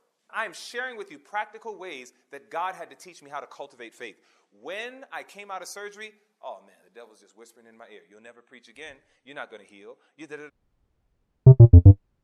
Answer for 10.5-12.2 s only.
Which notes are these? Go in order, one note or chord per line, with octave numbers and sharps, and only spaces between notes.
C3
A#2
F2
G2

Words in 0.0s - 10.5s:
I am sharing with you practical ways that God had to teach me how to cultivate faith. When I came out of surgery, oh man, the devil's just whispering in my ear, You'll never preach again. You're not going to heal. You.